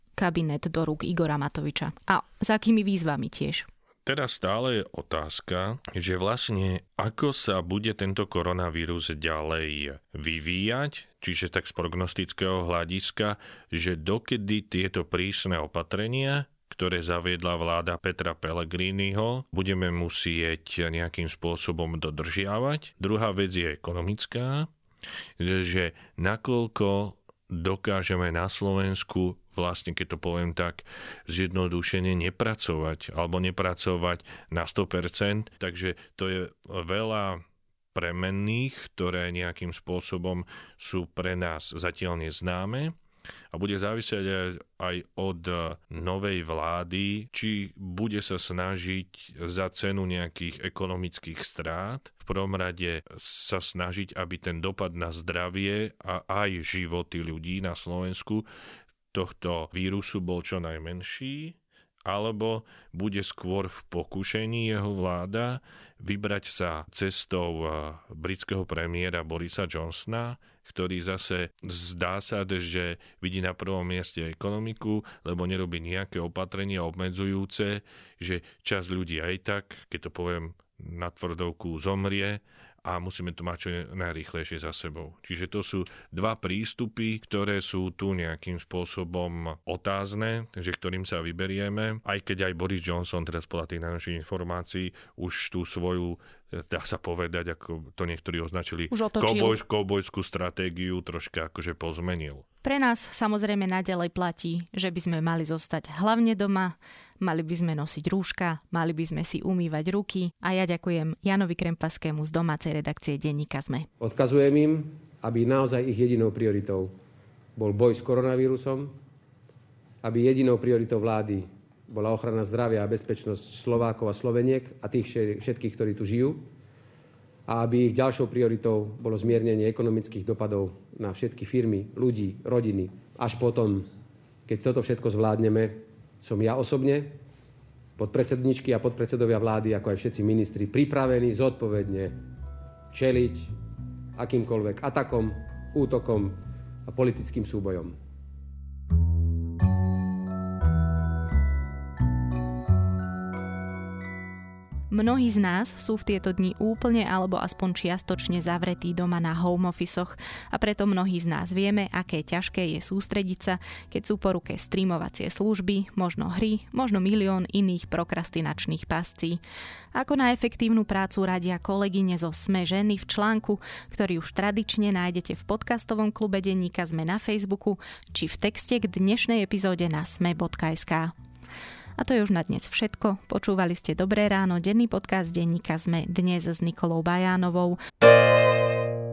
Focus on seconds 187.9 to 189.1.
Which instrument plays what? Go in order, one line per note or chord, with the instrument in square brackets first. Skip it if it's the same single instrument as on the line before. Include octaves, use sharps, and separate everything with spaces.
[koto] A#2 D5 [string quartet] C5 D#5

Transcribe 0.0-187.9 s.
kabinet do rúk Igora Matoviča. A s akými výzvami tiež? Teraz stále je otázka, že vlastne ako sa bude tento koronavírus ďalej vyvíjať, čiže tak z prognostického hľadiska, že dokedy tieto prísne opatrenia, ktoré zaviedla vláda Petra Pellegriniho, budeme musieť nejakým spôsobom dodržiavať. Druhá vec je ekonomická, že nakoľko dokážeme na Slovensku vlastne, keď to poviem tak, zjednodušene nepracovať alebo nepracovať na 100%, takže to je veľa premenných, ktoré nejakým spôsobom sú pre nás zatiaľ neznáme. A bude závisieť aj od novej vlády, či bude sa snažiť za cenu nejakých ekonomických strát. V prvom rade sa snažiť, aby ten dopad na zdravie a aj životy ľudí na Slovensku tohto vírusu bol čo najmenší alebo bude skôr v pokušení jeho vláda vybrať sa cestou eh, britského premiéra Borisa Johnsona, ktorý zase zdá sa, že vidí na prvom mieste ekonomiku, lebo nerobí nejaké opatrenia obmedzujúce, že čas ľudí aj tak, keď to poviem na tvrdovku, zomrie a musíme to mať čo najrýchlejšie za sebou. Čiže to sú dva prístupy, ktoré sú tu nejakým spôsobom otázne, že ktorým sa vyberieme, aj keď aj Boris Johnson teraz podľa tých najnovších informácií už tú svoju dá sa povedať, ako to niektorí označili, kovboj, kovbojskú stratégiu troška akože pozmenil. Pre nás samozrejme nadalej platí, že by sme mali zostať hlavne doma, mali by sme nosiť rúška, mali by sme si umývať ruky a ja ďakujem Janovi Krempaskému z domácej redakcie Denníka ZME. Odkazujem im, aby naozaj ich jedinou prioritou bol boj s koronavírusom, aby jedinou prioritou vlády bola ochrana zdravia a bezpečnosť Slovákov a Sloveniek a tých všetkých, ktorí tu žijú a aby ich ďalšou prioritou bolo zmiernenie ekonomických dopadov na všetky firmy, ľudí, rodiny. Až potom, keď toto všetko zvládneme, som ja osobne, podpredsedničky a podpredsedovia vlády, ako aj všetci ministri, pripravení zodpovedne čeliť akýmkoľvek atakom, útokom a politickým súbojom. Mnohí z nás sú v tieto dni úplne alebo aspoň čiastočne zavretí doma na home office a preto mnohí z nás vieme, aké ťažké je sústrediť sa, keď sú po ruke streamovacie služby, možno hry, možno milión iných prokrastinačných pascí. Ako na efektívnu prácu radia kolegyne zo Sme ženy v článku, ktorý už tradične nájdete v podcastovom klube Denníka Sme na Facebooku či v texte k dnešnej epizóde na sme.sk. A to je už na dnes všetko. Počúvali ste Dobré ráno, denný podcast denníka sme dnes s Nikolou Bajánovou.